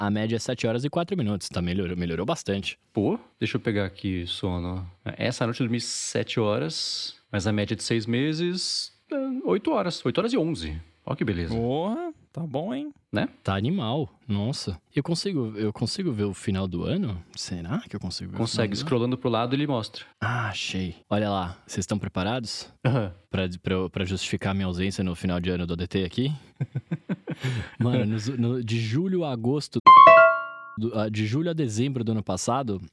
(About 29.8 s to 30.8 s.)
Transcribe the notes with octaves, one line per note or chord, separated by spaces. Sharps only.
C6
C#6
E5
F6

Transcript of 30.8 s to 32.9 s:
do- ah, de julho a dezembro do ano passado,